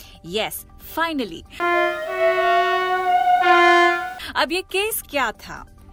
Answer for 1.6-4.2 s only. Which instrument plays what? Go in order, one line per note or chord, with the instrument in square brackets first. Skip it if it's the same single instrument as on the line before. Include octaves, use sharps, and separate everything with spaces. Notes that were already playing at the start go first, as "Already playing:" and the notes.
Already playing: [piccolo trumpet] F4
[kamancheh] D#5
[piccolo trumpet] F#4 [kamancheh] E5
[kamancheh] F5
F#5
[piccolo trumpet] F4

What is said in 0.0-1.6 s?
यस फाइनली